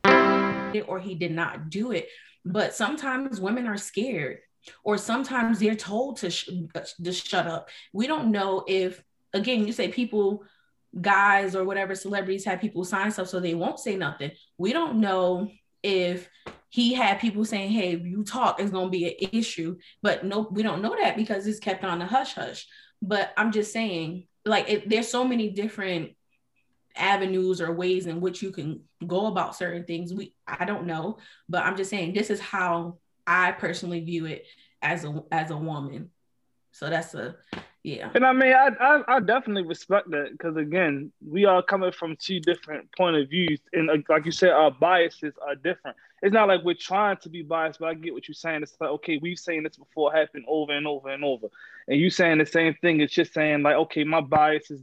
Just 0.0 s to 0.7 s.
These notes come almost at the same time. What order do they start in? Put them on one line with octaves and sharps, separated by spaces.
G3 C4 E4